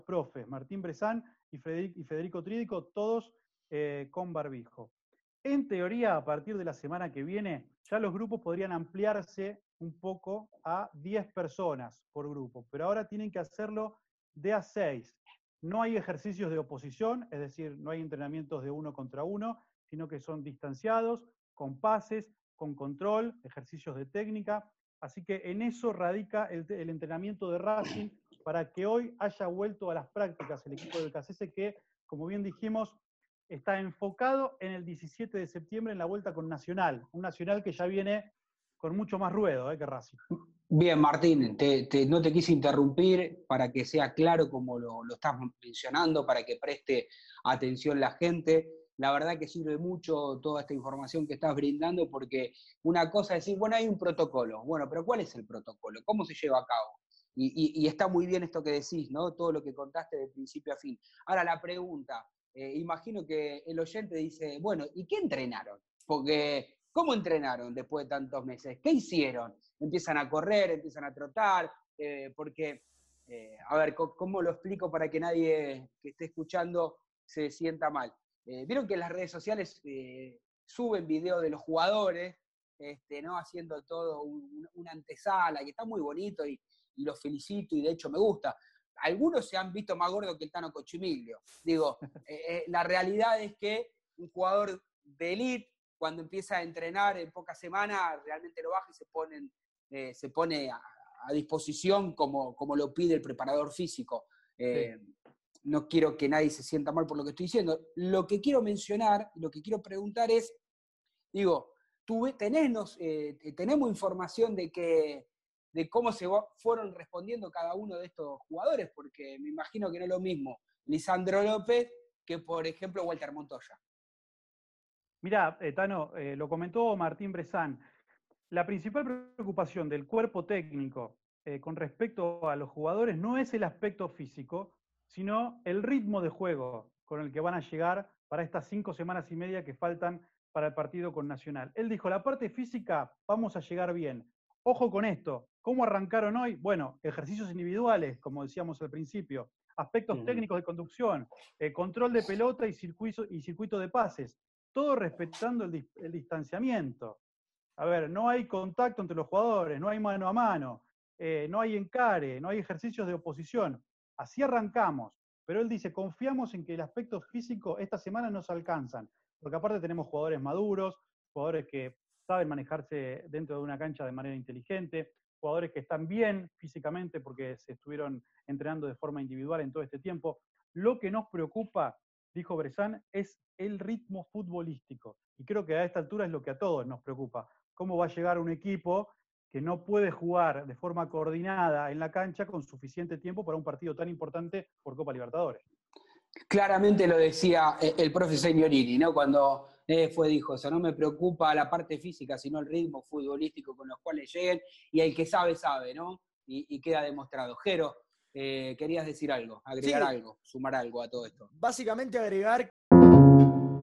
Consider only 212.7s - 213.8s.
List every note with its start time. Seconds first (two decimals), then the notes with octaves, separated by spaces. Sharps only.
212.92 F2
213.02 F2
213.13 C#3